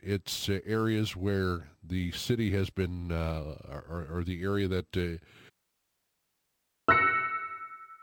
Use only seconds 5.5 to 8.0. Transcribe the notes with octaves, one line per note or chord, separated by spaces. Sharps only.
E6 F#6 A#6 C#7